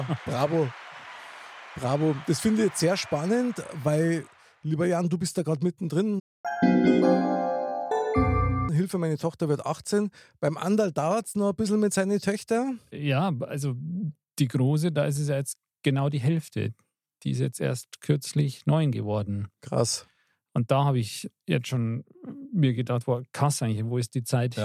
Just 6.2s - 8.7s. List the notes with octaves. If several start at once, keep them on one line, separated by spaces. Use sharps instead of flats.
F5 G#5 G6
F#3 B3 C4 D#4
F#3 C4 D#4 G#4
C5 D5 F5 G5 G#5
A4 B4 F#5 A5
B1 F#2 C4 D6 C7